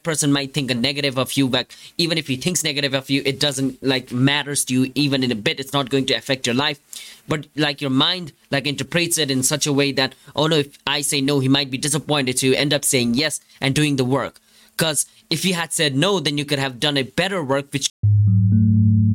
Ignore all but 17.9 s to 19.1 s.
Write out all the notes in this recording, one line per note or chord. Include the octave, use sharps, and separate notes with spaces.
G#2
F#3
A3
G#2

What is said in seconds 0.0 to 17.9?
person might think a negative of you. But even if he thinks negative of you, it doesn't like matters to you even in a bit. It's not going to affect your life. But like your mind like interprets it in such a way that, oh no, if I say no, he might be disappointed. So you end up saying yes and doing the work. Because if you had said no, then you could have done a better work, which